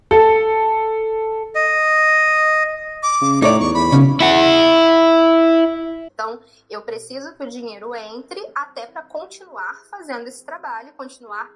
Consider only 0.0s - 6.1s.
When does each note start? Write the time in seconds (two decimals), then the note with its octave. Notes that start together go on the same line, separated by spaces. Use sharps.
0.11 A4
1.55 D#5
3.03 D6
3.21 C#3
3.42 A2 D#4 C#5 D5 D6
3.60 E2 C#6
3.74 E2 B5
3.92 B1 C#3 C#4
4.20 E4 F#5